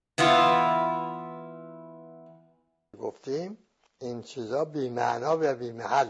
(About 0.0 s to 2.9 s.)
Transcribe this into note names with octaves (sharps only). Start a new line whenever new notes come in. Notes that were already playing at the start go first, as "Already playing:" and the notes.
E3 B3 E4 F4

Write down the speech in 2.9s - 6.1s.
گفتیم این چیزا بیمعنا و بیمحل